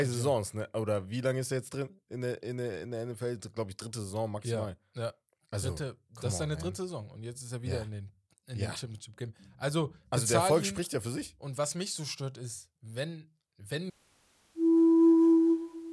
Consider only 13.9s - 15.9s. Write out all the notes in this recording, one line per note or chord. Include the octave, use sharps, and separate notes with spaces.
E4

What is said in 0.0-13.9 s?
Saisons, ne? Oder wie lange ist er jetzt drin in der, in der, in der NFL? Glaube ich, dritte Saison maximal. ja, ja. Also, dritte, das ist seine dritte Saison und jetzt ist er wieder Ja. in den, in Ja. den Championship Game. Also, Also der Erfolg ihn- spricht ja für sich. Und was mich so stört, ist, wenn, wenn